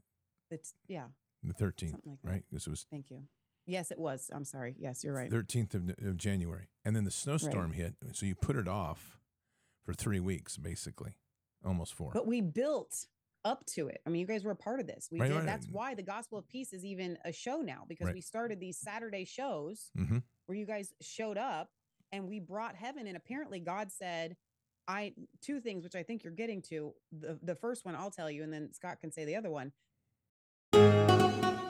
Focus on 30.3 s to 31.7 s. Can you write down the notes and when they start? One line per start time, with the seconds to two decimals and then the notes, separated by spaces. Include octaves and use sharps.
30.73 G#2 D#3 G#4
31.09 F#4
31.20 F#4
31.43 F#4